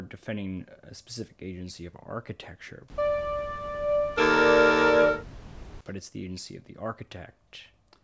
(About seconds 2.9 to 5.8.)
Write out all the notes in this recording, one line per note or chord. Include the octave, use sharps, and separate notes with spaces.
D5
D#2 A4 A#4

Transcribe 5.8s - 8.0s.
but it's the agency of the architect